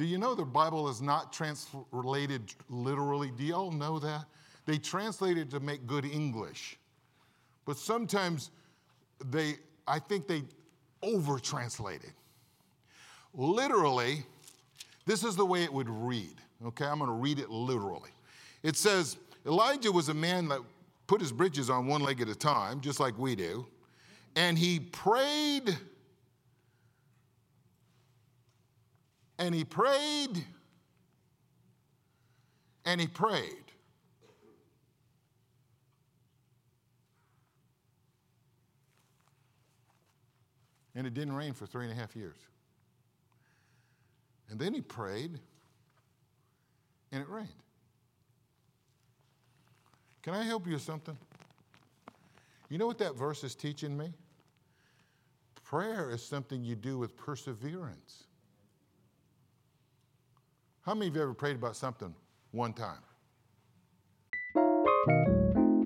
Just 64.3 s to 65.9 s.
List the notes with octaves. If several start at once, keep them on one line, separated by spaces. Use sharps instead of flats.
B6
D#4 F4 C#5 E5 F5 A#5
G#4 C5 D5 C6 C#6 D#6
B2 D#3 D#5 F5 C#7
G1 D2 A2 F#3 G#3 C#5
A3 C4 D#4 F4